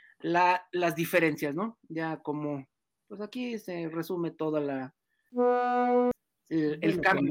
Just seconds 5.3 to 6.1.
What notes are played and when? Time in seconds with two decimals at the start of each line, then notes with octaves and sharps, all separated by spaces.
5.35 B3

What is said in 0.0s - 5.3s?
la, las diferencias, ¿no? Ya como, pues aquí se resume toda la,